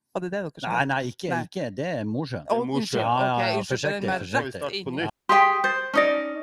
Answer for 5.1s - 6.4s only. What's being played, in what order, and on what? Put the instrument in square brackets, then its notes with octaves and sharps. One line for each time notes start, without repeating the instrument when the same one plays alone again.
[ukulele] G4 G#4 G5 [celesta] C6 D#6 B6
[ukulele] C5 [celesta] G6 A6
[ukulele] C#4 D#4 D5 [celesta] A5 A#6